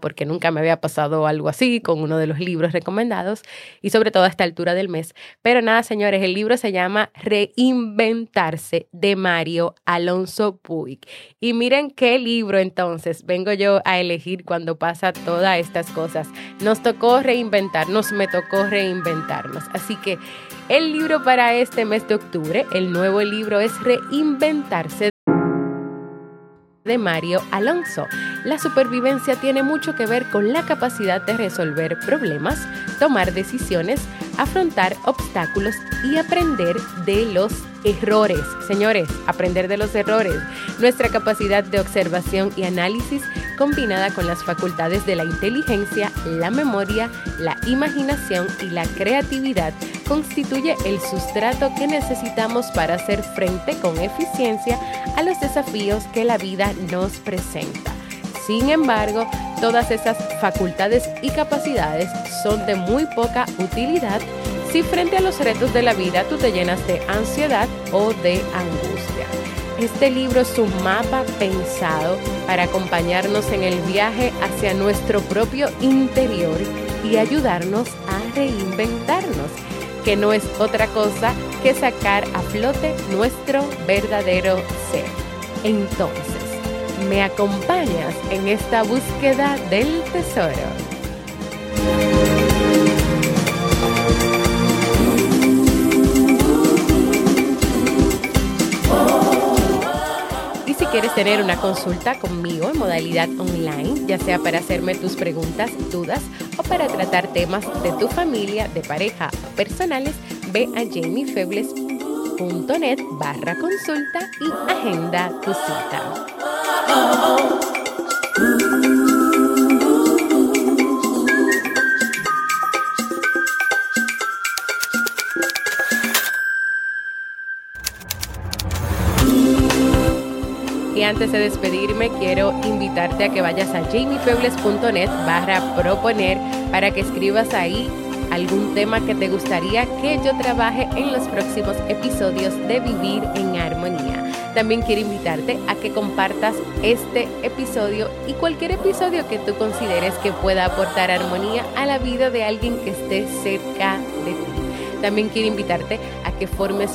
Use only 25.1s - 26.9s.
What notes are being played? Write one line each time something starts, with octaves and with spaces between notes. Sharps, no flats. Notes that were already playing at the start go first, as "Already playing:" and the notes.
C#3 E3 F3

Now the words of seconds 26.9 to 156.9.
de Mario Alonso. La supervivencia tiene mucho que ver con la capacidad de resolver problemas, tomar decisiones, afrontar obstáculos y aprender de los errores. Señores, aprender de los errores. Nuestra capacidad de observación y análisis combinada con las facultades de la inteligencia, la memoria, la imaginación y la creatividad constituye el sustrato que necesitamos para hacer frente con eficiencia a los desafíos que la vida nos presenta. Sin embargo, todas esas facultades y capacidades son de muy poca utilidad si frente a los retos de la vida tú te llenas de ansiedad o de angustia. Este libro es un mapa pensado para acompañarnos en el viaje hacia nuestro propio interior y ayudarnos a reinventarnos, que no es otra cosa que sacar a flote nuestro verdadero ser. Entonces, ¿me acompañas en esta búsqueda del tesoro? Tener una consulta conmigo en modalidad online, ya sea para hacerme tus preguntas, dudas o para tratar temas de tu familia, de pareja o personales, ve a jamiefebles.net barra consulta y agenda tu cita. Antes de despedirme, quiero invitarte a que vayas a jamiefebles.net barra proponer para que escribas ahí algún tema que te gustaría que yo trabaje en los próximos episodios de Vivir en Armonía. También quiero invitarte a que compartas este episodio y cualquier episodio que tú consideres que pueda aportar armonía a la vida de alguien que esté cerca de ti. También quiero invitarte que formes